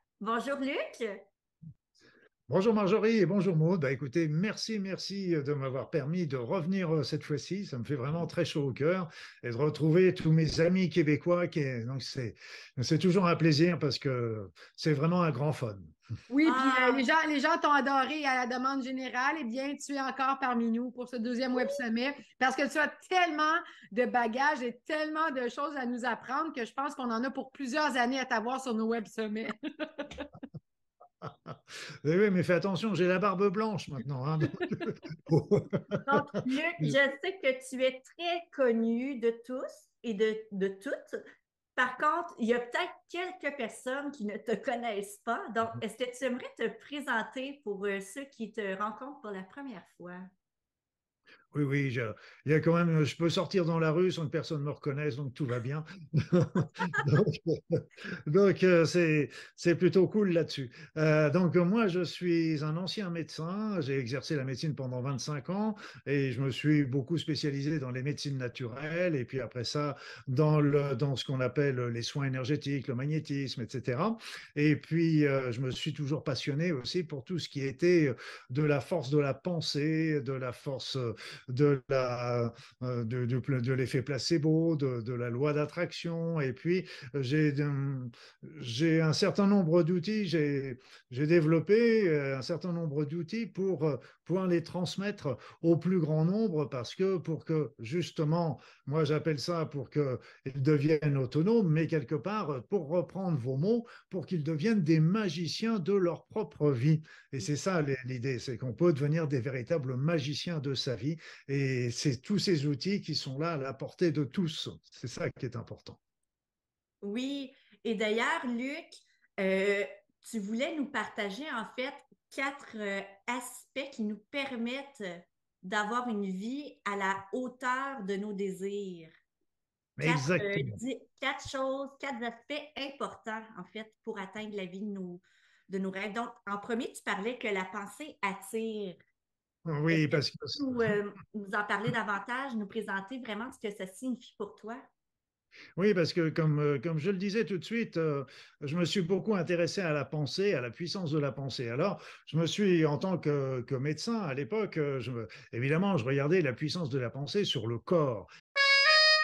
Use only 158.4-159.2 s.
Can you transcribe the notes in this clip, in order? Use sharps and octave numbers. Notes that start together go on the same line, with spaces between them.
C#5
D#5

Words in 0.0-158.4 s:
Bonjour Luc. Bonjour Marjorie et bonjour Maud. Bah, écoutez, merci, merci de m'avoir permis de revenir euh, cette fois-ci. Ça me fait vraiment très chaud au cœur et de retrouver tous mes amis québécois. Qui Donc c'est, c'est toujours un plaisir parce que c'est vraiment un grand fun. Oui, puis euh, ah. les gens, les gens t'ont adoré à la demande générale. Eh bien, tu es encore parmi nous pour ce deuxième Web Sommet parce que tu as tellement de bagages et tellement de choses à nous apprendre que je pense qu'on en a pour plusieurs années à t'avoir sur nos Web Sommets. oui, mais fais attention, j'ai la barbe blanche maintenant. Hein, donc... Luc, je sais que tu es très connu de tous et de, de toutes. Par contre, il y a peut-être quelques personnes qui ne te connaissent pas. Donc, est-ce que tu aimerais te présenter pour euh, ceux qui te rencontrent pour la première fois? Oui, oui, il y a quand même, je peux sortir dans la rue sans que personne me reconnaisse, donc tout va bien. donc, euh, c'est, c'est plutôt cool là-dessus. Euh, donc, moi, je suis un ancien médecin. J'ai exercé la médecine pendant 25 ans et je me suis beaucoup spécialisé dans les médecines naturelles et puis après ça, dans, le, dans ce qu'on appelle les soins énergétiques, le magnétisme, etc. Et puis, euh, je me suis toujours passionné aussi pour tout ce qui était de la force de la pensée, de la force de la euh, de, de, l'effet placebo, de, de, la loi d'attraction. Et puis j'ai j'ai un certain nombre d'outils, j'ai j'ai développé euh, un certain nombre d'outils pour euh, pouvoir les transmettre au plus grand nombre parce que pour que justement, moi j'appelle ça pour qu'ils deviennent autonomes, mais quelque part pour reprendre vos mots, pour qu'ils deviennent des magiciens de leur propre vie. Et c'est ça l'idée, c'est qu'on peut devenir des véritables magiciens de sa vie et c'est tous ces outils qui sont là à la portée de tous. C'est ça qui est important. Oui, et d'ailleurs, Luc, euh, tu voulais nous partager en fait quatre euh, aspects qui nous permettent d'avoir une vie à la hauteur de nos désirs. Quatre, euh, Exactement. quatre choses, quatre aspects importants en fait pour atteindre la vie de nos, de nos rêves. Donc, en premier, tu parlais que la pensée attire. Oui, parce que. Nous, euh, nous en parler davantage, nous présenter vraiment ce que ça signifie pour toi? Oui, parce que comme, euh, comme je le disais tout de suite, euh, je me suis beaucoup intéressé à la pensée, à la puissance de la pensée. Alors, je me suis, en tant que, que médecin à l'époque, euh, évidemment, je regardais la puissance de la pensée sur le corps.